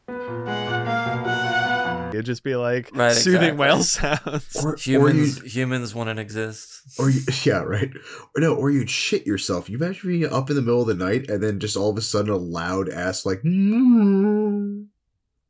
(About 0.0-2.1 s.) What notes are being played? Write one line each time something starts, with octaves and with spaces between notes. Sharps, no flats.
B3
A#2
G#3 F#5
A#2
A#3 F5
B2
F#3 F#5
F4
B3
F2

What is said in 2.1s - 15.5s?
It'd just be like Right, soothing exactly. whale sounds. or, or Humans humans wouldn't exist. or you, yeah, right. Or no, or you'd shit yourself. You imagine being up in the middle of the night and then just all of a sudden a loud ass like "Mm,